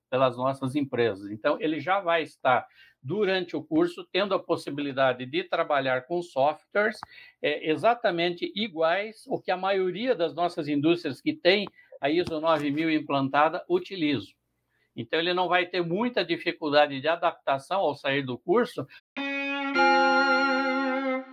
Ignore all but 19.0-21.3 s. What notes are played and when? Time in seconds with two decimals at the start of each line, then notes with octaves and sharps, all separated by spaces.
19.18 C#4
19.75 C4 F4 G#5 F6